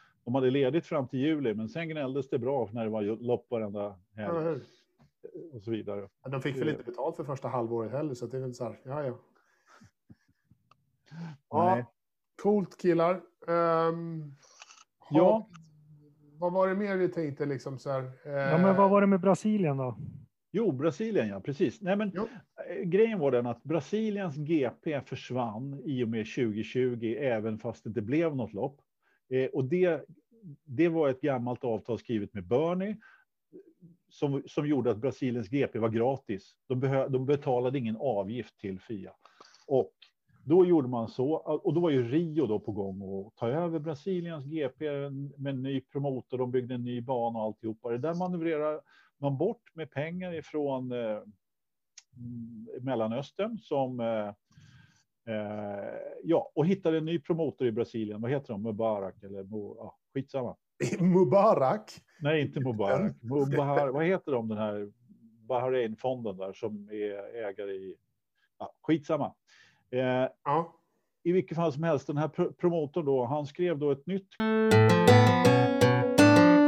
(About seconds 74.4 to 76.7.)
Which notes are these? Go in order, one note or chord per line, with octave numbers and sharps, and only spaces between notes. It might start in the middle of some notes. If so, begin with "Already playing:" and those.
Already playing: A3
A2
F3
A2 B3
F3
B2 C#4
B2
A2 D4
F3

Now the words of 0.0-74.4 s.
De hade ledigt fram till juli, men sen gnälldes det bra när det var lopp varenda helg. Ja, och så vidare. de fick väl inte betalt för första halvåret heller, så det är väl så här, ja, ja. Ja, coolt killar. Um, ja. Vad var det mer vi tänkte liksom så här? Uh, ja, men vad var det med Brasilien då? Jo, Brasilien, ja, precis. Nej, men, eh, grejen var den att Brasiliens GP försvann i och med 2020, även fast det inte blev något lopp. Eh, och det, det var ett gammalt avtal skrivet med Bernie som, som gjorde att Brasiliens GP var gratis. De, behö, de betalade ingen avgift till FIA. Och då gjorde man så, och då var ju Rio då på gång att ta över Brasiliens GP med en ny promotor, de byggde en ny bana och alltihopa. Det där manövrerar man bort med pengar ifrån eh, mm, Mellanöstern som eh, eh, ja, och hittade en ny promotor i Brasilien. Vad heter de? Mubarak eller ja, skitsamma. Mubarak? Nej, inte Mubarak. Mubahar, vad heter de, den här Bahrain-fonden där som är ägare i... Ja, skitsamma. Eh, ja. I vilket fall som helst, den här pr promotorn då, han skrev då ett nytt